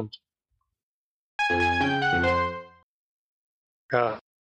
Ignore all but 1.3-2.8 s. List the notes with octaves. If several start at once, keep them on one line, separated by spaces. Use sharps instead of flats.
G#5 G#6
F2
G#5 G#6
G#6
C#3 G5 G6
F#5 F#6
F2
C5 C6